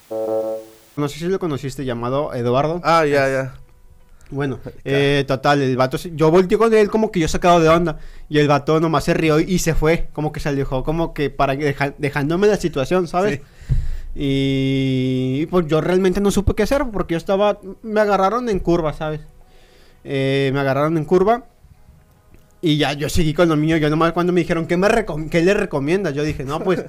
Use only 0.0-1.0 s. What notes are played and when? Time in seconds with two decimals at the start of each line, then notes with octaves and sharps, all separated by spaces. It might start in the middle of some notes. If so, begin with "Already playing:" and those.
0.11 A2
0.27 A2
0.42 A2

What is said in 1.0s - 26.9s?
no sé si lo conociste, llamado Eduardo. Ah, ya, ya. Bueno, eh, total, el vato, se- yo volteé con él como que yo sacado de onda. Y el vato nomás se rió y se fue, como que se alejó, como que para deja- dejándome la situación, ¿sabes? Y pues yo realmente no supe qué hacer porque yo estaba, me agarraron en curva, ¿sabes? Eh, me agarraron en curva. Y ya yo seguí con lo mío, yo nomás cuando me dijeron, ¿qué, me recom- qué le recomiendas? Yo dije, no, pues,